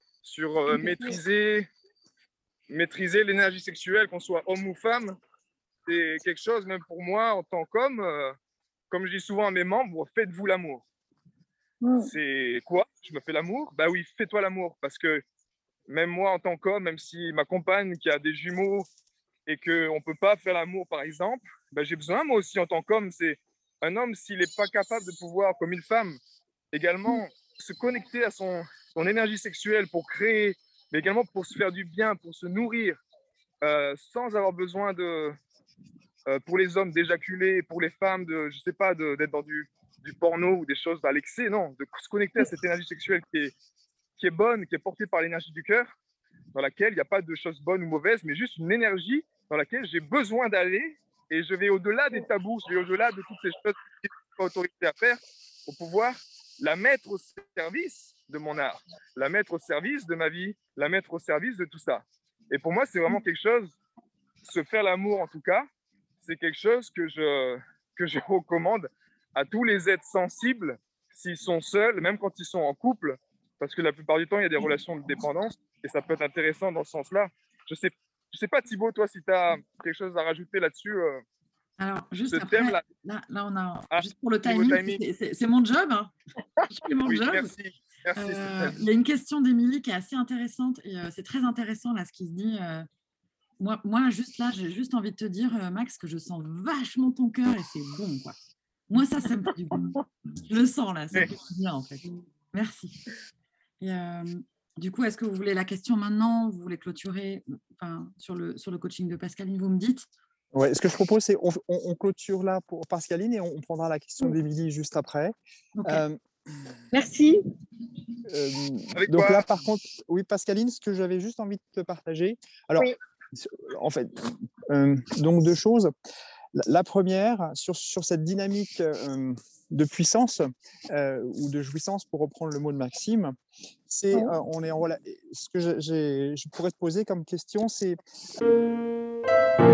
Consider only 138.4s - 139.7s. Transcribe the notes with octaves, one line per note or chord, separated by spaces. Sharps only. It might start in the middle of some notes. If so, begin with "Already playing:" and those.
A#3
C5 E5
A#2 F3 A#3